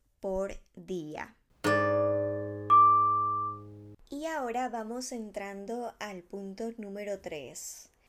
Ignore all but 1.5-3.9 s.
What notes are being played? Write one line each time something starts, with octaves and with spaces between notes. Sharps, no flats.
G#2 D5
D6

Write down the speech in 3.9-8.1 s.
Y ahora vamos entrando al punto número tres.